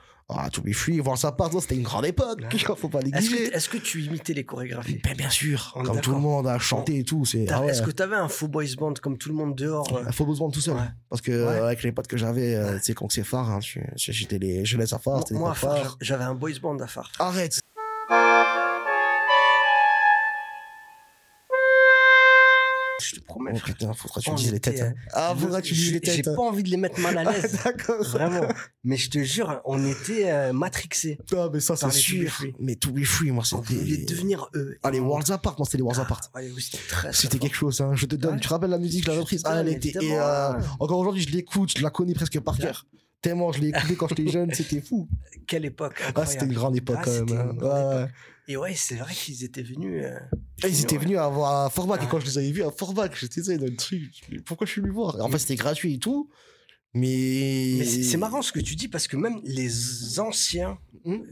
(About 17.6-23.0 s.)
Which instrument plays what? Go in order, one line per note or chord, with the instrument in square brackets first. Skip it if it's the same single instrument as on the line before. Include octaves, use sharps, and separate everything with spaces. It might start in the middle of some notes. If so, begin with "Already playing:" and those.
[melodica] A4
[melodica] A#3 F4 G#5 [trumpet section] C5 D5 D6
[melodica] F4 C#5
[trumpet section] G#4 C#5 [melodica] A5
[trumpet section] C#5 D5 B5
G#5
[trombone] C5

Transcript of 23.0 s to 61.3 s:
je te promets Oh putain, faudra que tu On me dises les têtes. hein. Ah, faudra que tu dises j'ai- les j'ai têtes. pas envie de les mettre mal à l'aise D'accord. vraiment mais je te jure on était euh, matrixés Non, mais ça, c'est les sûr. Mais To Be Free, moi, on voulait c'était. devenir eux Ah, les Worlds Apart, moi, c'était les Ah, Apart. ouais, oui, c'était quelque chose, hein. Je te donne. Ouais. Tu rappelles la musique, la reprise? Ah, elle était, et, euh, encore aujourd'hui, je l'écoute, je la connais presque par cœur. Tellement je l'ai écouté quand j'étais jeune, c'était fou. quelle époque Ah, c'était une grande époque, Ah, quand même. hein. et ouais c'est vrai qu'ils étaient venus euh, Et ils étaient venus à, à Forbach, et quand je les avais vus à Forbach, j'étais dans le truc. Pourquoi je suis venu voir? En fait, c'était gratuit et tout. Mais. Mais c'est c'est marrant ce que tu dis parce que même les anciens, Hmm?